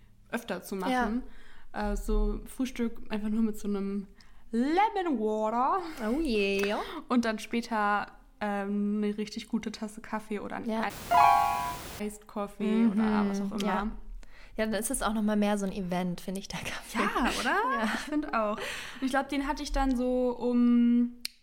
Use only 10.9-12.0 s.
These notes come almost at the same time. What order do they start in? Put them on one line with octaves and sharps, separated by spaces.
F5 B5 G#5 C#6 G5